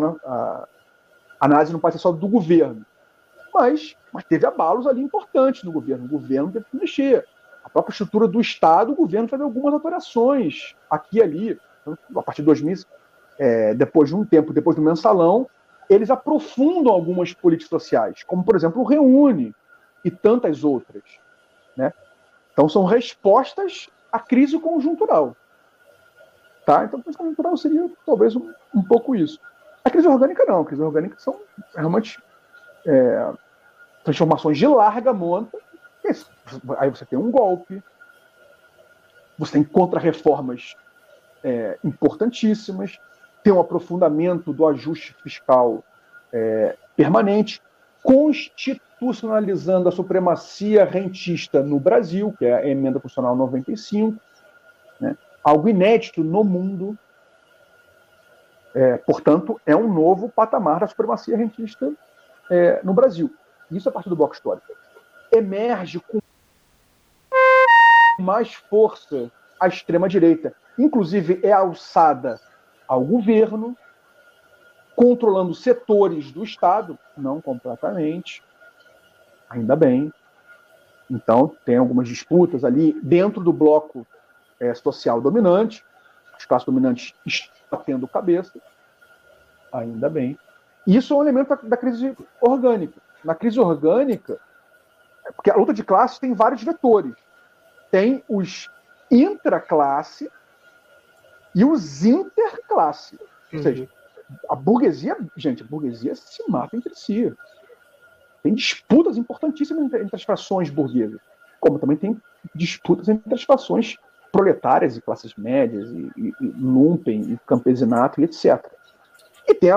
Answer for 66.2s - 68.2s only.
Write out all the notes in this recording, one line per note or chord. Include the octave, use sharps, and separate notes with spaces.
C5
A#5